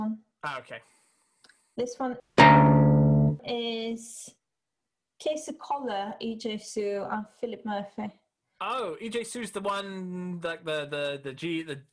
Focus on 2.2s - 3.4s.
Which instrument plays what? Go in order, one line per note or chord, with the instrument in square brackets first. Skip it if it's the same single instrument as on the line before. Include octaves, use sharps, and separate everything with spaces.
[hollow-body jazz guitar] D2 C#4 A#5